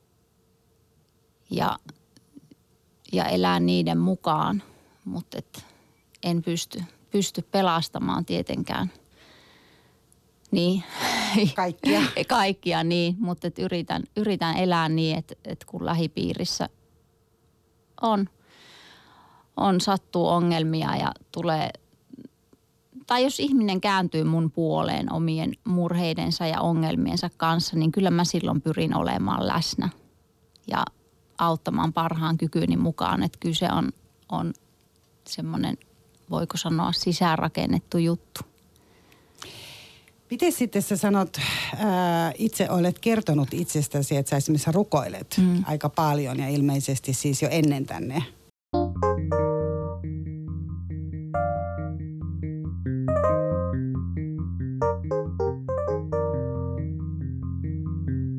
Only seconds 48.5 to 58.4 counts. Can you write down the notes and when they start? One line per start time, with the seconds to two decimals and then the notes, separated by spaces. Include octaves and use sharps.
48.73 F2 D4 F4
48.96 F2
49.02 G#4 C5
49.18 D#3
49.32 A#4 D5
49.39 D#3
49.61 F2
49.82 F2
50.04 D#3
50.26 D#3
50.48 F2
50.69 F2
50.90 D#3
51.13 D#3
51.34 F2 D5 F5
51.56 F2
51.78 D#3
52.00 D#3
52.21 F2
52.43 D#3
52.65 F2
52.86 C3
53.08 F2 D#5
53.16 D5
53.24 C5 D#5
53.29 D#3
53.51 F2
53.73 C3
53.95 F2
54.17 D#3
54.38 F2
54.60 C3
54.82 F2 A#4 D5
55.04 D#3
55.11 G#4 C5
55.26 F2
55.40 G4 A#4
55.47 C3
55.68 F2 C5
55.78 D5
55.88 D#3 G#4 C5
56.12 F2 A#4 D5
56.34 C3
56.55 F2
56.78 D#3
56.99 F2
57.21 C3
57.43 F2
57.64 D#3
57.86 F2
58.08 C3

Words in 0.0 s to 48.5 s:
ja, ja elää niiden mukaan, mutta et en pysty, pysty pelastamaan tietenkään. Niin. Kaikkia. Kaikkia, niin, mutta et yritän, yritän elää niin, että et kun lähipiirissä on, on sattuu ongelmia ja tulee, tai jos ihminen kääntyy mun puoleen omien murheidensa ja ongelmiensa kanssa, niin kyllä mä silloin pyrin olemaan läsnä. Ja auttamaan parhaan kykyni mukaan. Että kyse on, on semmoinen, voiko sanoa, sisäänrakennettu juttu. Miten sitten sä sanot, ää, itse olet kertonut itsestäsi, että sä esimerkiksi rukoilet mm. aika paljon ja ilmeisesti siis jo ennen tänne